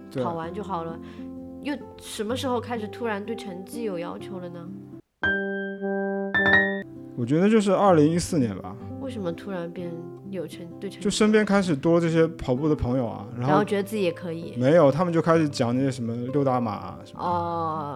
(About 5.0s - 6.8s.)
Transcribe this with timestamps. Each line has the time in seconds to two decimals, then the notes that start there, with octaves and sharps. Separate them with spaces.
5.23 G3 G6
5.79 G3
6.34 G3 A6
6.46 A6
6.53 A#6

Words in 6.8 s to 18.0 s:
我觉得就是二零一四年吧，为什么突然变有成对成？就身边开始多这些跑步的朋友啊，然然后后觉得自己也可以。没有，他们就开始讲那些什么六大马啊，什么哦。